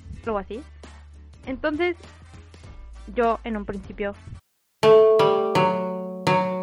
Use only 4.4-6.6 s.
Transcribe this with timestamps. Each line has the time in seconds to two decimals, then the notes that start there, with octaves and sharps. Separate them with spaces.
4.83 A3
5.19 G3
5.55 F#3
6.27 F#3